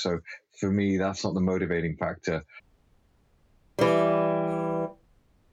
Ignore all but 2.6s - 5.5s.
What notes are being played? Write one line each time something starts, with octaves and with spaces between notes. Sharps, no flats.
E3 G3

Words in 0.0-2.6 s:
So, for me, that's not the motivating factor.